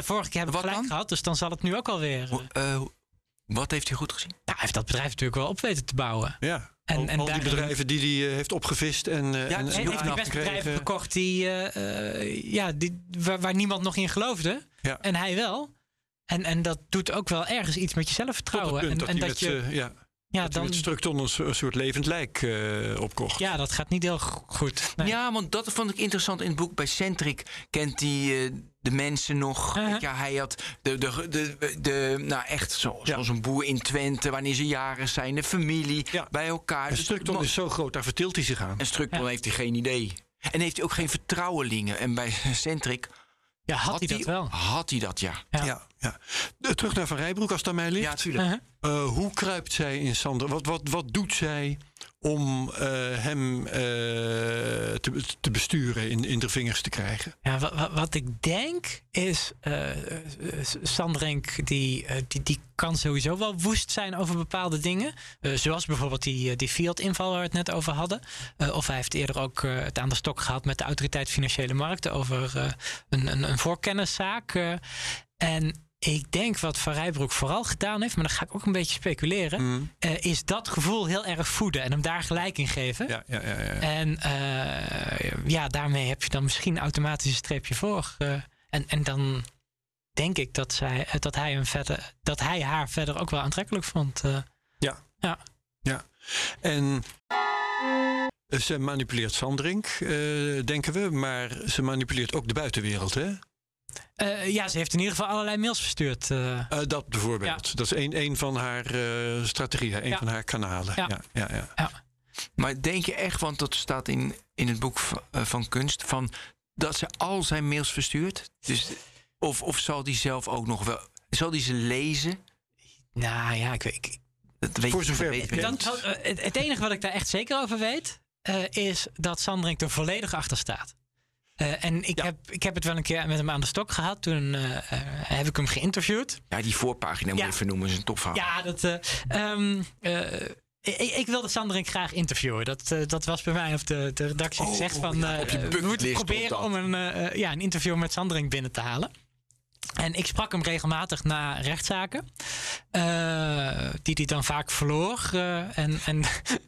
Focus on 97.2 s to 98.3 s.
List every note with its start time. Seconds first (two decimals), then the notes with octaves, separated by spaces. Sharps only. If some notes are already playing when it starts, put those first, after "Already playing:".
97.31 F#4 G#4 F5 A5 B5
97.79 C4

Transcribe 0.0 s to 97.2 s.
ja, de vorige keer heb ik Wat gelijk dan? gehad. Dus dan zal het nu ook alweer. Hoe- eh, wat heeft hij goed gezien? Nou, hij heeft dat bedrijf natuurlijk wel op weten te bouwen. Ja. En- al, en al die bedrijven die hij heeft opgevist en, eh, Ja, en, dus en heeft die best bedrijven gekocht die, eh, eh, ja, die, waar, waar niemand nog in geloofde. Ja. En hij wel. En, en dat doet ook wel ergens iets met je Tot zelfvertrouwen. het punt en, dat, en dat met, je, eh, ja, ja, dat hij dan, met Structon een soort- soort levend lijk eh, opkocht. ja, dat gaat niet heel go- goed. Nee. Ja, want dat vond ik interessant in het boek. Bij Centric kent hij eh, de mensen nog. Uh-huh. Je, hij had de, de, de, de, nou echt zo, Ja. zoals een boer in Twente, wanneer ze jaren zijn, de familie Ja. bij elkaar. En Dus Structon is zo groot, daar vertilt hij zich aan. En Structon Ja. heeft hij geen idee. En heeft hij ook geen vertrouwelingen. En bij Centric Ja, had, hij dat wel. Had hij dat, ja. Ja. Ja. Ja, Terug naar Van Rijbroek, als het aan mij ligt. Ja, tuurlijk. Uh-huh. Eh, hoe kruipt zij in Sander? Wat, wat, wat doet zij om eh, hem eh, te, te besturen, in, in de vingers te krijgen? Ja, wat, wat, ik denk is, uh, Sanderink die, die, die kan sowieso wel woest zijn over bepaalde dingen. zoals bijvoorbeeld die, die Fiat-inval waar we het net over hadden. of hij heeft eerder ook het aan de stok gehad met de autoriteit Financiële Markten over een, een, een voorkenniszaak. en ik denk wat Van Rijbroek vooral gedaan heeft, maar dan ga ik ook een beetje speculeren, Mm. eh, is dat gevoel heel erg voeden en hem daar gelijk in geven. Ja, ja, ja. ja. En eh, ja, daarmee heb je dan misschien automatisch een streepje voor. Eh, en, en dan denk ik dat, zij, dat, hij hem verder, dat hij haar verder ook wel aantrekkelijk vond. Ja. Ja. ja. En